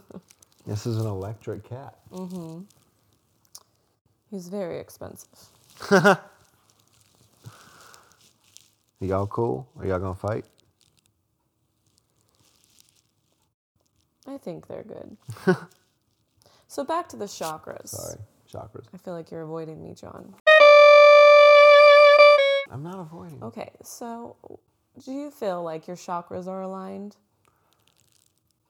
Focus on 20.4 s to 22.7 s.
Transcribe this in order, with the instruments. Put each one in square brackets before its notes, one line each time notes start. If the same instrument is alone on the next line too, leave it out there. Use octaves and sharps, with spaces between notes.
[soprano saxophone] D#5
D5
D5
C#5